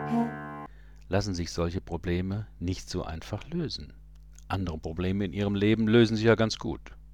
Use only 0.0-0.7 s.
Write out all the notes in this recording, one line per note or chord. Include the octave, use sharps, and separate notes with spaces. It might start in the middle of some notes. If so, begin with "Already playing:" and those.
Already playing: D2
A#3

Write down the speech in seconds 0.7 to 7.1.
lassen sich solche Probleme nicht so einfach lösen. Andere Probleme in ihrem Leben lösen sich ja ganz gut,